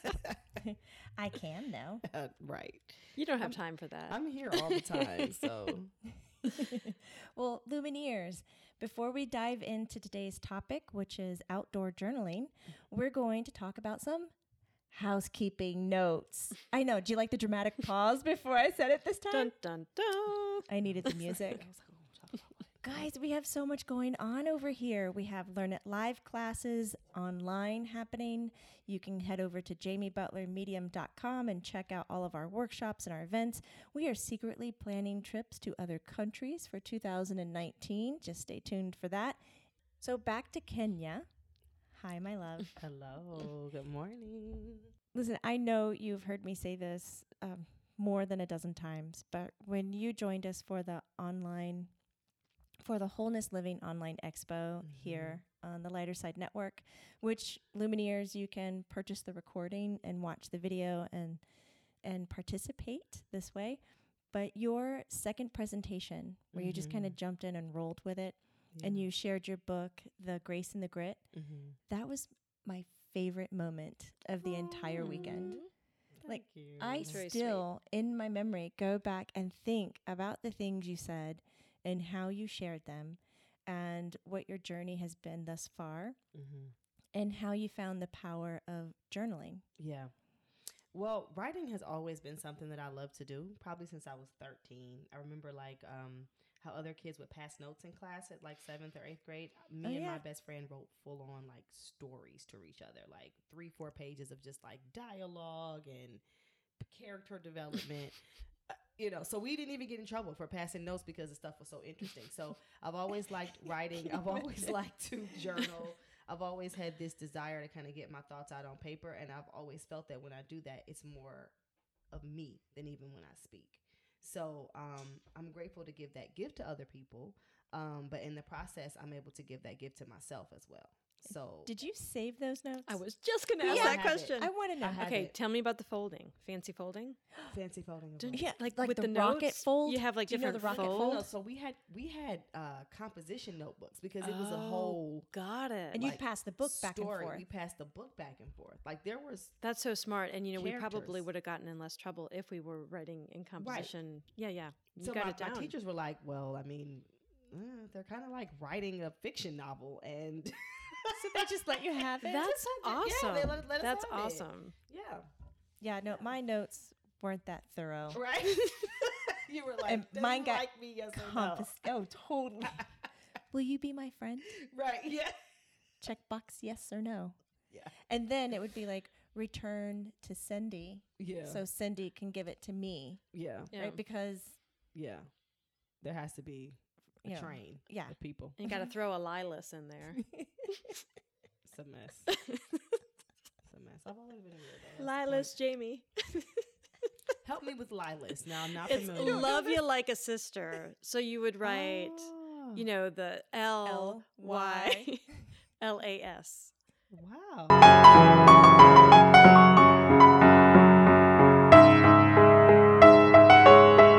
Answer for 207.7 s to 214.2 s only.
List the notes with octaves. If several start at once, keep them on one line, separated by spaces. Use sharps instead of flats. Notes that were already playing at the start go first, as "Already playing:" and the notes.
Already playing: F#2 C#3 B5
F#2 G#5
B5
E3
F#2 C#6
C#6
C#3 B5
B5
F#2 G#5
F#5
F#3
C#6
F#2 C#6
C#3
B5
F#2
F#3
F#2
C#3
G#2 E5
G#2
G#3
G#3
G#2 E5
G#2 E5
F#5
G#3 C#5
G#3 E5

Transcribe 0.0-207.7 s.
I can, though. Uh, right. You don't have time for that. I'm here all the time, so Well, Lumineers, before we dive into today's topic, which is outdoor journaling, we're going to talk about some housekeeping notes. I know. Do you like the dramatic pause before I said it this time? dun, dun, dun. I needed the music. Guys, we have so much going on over here. We have Learn It Live classes online happening. You can head over to jamiebutlermedium.com and check out all of our workshops and our events. We are secretly planning trips to other countries for 2019. Just stay tuned for that. So back to Kenya. Hi, my love. hello. Good morning. Listen, I know you've heard me say this um, more than a dozen times, but when you joined us for the online, for the Wholeness Living Online Expo here mm-hmm. on the Lighter Side Network, which Lumineers you can purchase the recording and watch the video and and participate this way. But your second presentation, where you just kind of mm-hmm. jumped in and rolled with it, and you shared your book, The Grace and the Grit, Mm-hmm. that was my favorite moment of the entire weekend. Mm-hmm. Like I very still in my memory go back and think about the things you said and how you shared them and what your journey has been thus far Mm-hmm. and how you found the power of journaling. Yeah. Well, writing has always been something that I love to do, probably since I was 13. I remember like um, how other kids would pass notes in class at like seventh or eighth grade. Me Oh, and my best friend wrote full on like stories to each other, like three, four pages of just like dialogue and character development. Uh, You know, so we didn't even get in trouble for passing notes because the stuff was so interesting. So I've always liked writing. I've always liked to journal. I've always had this desire to kind of get my thoughts out on paper, and I've always felt that when I do that, it's more of me than even when I speak. So um, I'm grateful to give that gift to other people, um, but in the process, I'm able to give that gift to myself as well. So Did you save those notes? I was just going to ask Yeah. that I it. question. I want to know. Okay, it. tell me about the folding. Fancy folding? fancy folding. of Didn't books. you- like, like with the the, rocket notes, fold? You have like Do you know different the rocket folds. No, so we had we had uh, composition notebooks because it was a Oh, whole Got it. and you'd like, pass the book back and forth. We passed the book back and forth. Like there was That's so smart. And you know, we probably would have gotten in less trouble if we were writing in composition. Yeah, yeah. You so got my, it down. my teachers were like, "Well, I mean, uh, they're kind of like writing a fiction novel," and so they just let you have it. That's Yeah, awesome. they let- let us That's have it. awesome. yeah, yeah, no, my notes weren't that thorough. right. you were like, And "Do mine got like me, yes or no?" Oh, totally. Will you be my friend? Right? Yeah. Checkbox yes or no. Yeah. And then it would be like return to Cindy. Yeah. So Cindy can give it to me, yeah. Yeah. right? Because Yeah. There has to be a You know, train yeah. of people. And you got to throw a Lilas in there. It's a mess. it's a mess. I've always been a weirdo. That's the Lilas, Jamie. Help me with Lilas. Now I'm not It's familiar. love you like a sister. So you would ah. write, Oh, you know, the L Y L A S. wow.